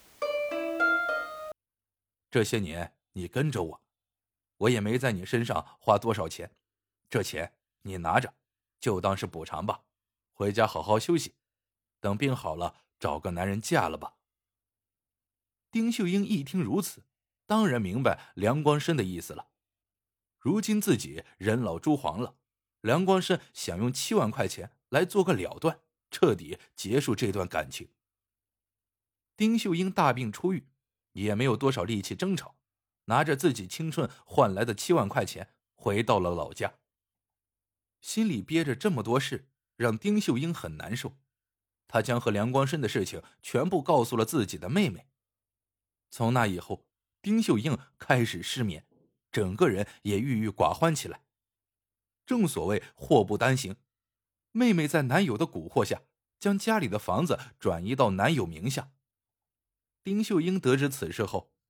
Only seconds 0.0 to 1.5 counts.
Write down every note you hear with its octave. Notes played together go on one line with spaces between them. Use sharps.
D5
E4
F5
D#5